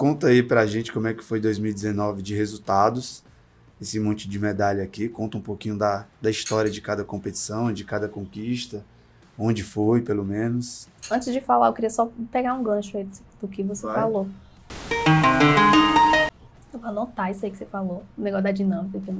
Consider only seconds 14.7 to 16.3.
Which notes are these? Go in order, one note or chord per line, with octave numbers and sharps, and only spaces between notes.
A#4
D#3
C3
D3
G#3
D#4
A#5
D#5